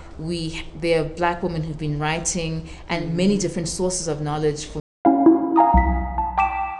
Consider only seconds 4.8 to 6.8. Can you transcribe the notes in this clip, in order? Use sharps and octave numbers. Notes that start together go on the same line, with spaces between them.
C#4 E4 F5
E4
F5 G#5 A#5 D#6
B1 B6
A5
G5 A5 D6 B6 D7 E7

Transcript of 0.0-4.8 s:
we there are black women who've been writing and many different sources of knowledge for